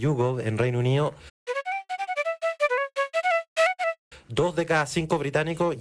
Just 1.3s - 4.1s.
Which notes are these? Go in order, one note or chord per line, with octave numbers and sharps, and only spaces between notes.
B4
C#5
F#5
G5
F#5
G5
F#5
D5
E5
E5
D5
B4
C#5
C#5
E5
F#5
E5
E5
F#5
F#5
E5